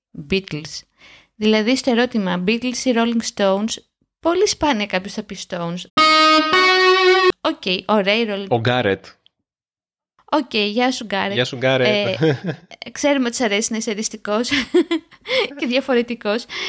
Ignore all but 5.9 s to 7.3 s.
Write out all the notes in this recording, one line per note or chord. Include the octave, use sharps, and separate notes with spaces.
D#4
F#4